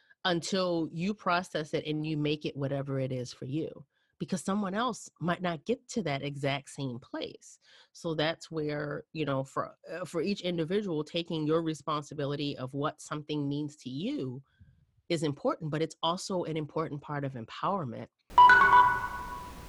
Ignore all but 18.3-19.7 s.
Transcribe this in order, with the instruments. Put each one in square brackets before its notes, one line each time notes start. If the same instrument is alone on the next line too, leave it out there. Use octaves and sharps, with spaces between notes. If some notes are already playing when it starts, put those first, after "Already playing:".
[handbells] B5
F#6
C#6
B5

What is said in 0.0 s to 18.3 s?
until you process it and you make it whatever it is for you because someone else might not get to that exact same place. So that's where you know for uh, for each individual taking your responsibility of what something means to you is important but it's also an important part of empowerment